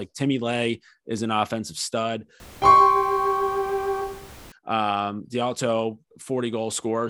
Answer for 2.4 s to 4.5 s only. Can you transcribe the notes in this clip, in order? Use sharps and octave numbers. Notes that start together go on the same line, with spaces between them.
G4 G5 C6 C#6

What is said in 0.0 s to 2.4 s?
Like Timmy Lay is an offensive stud.